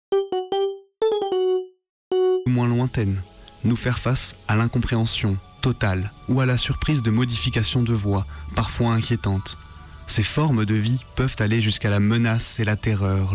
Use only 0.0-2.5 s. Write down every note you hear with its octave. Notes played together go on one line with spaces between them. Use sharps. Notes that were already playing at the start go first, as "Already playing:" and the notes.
G4
F#4
G4
A4
G#4
G4
F#4
F#4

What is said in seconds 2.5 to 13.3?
ou moins lointaines. Nous faire face à l'incompréhension, totale ou à la surprise de modifications de voix, parfois inquiétantes. Ces formes de vie peuvent aller jusqu'à la menace et la terreur,